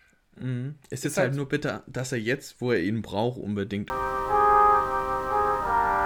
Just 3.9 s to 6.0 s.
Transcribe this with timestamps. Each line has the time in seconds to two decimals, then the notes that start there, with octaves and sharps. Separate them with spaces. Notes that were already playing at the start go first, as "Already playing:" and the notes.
Already playing: C4 D#4 G4
4.28 G#4
5.29 G#4
5.63 G3 A#3 D4 G4 A#4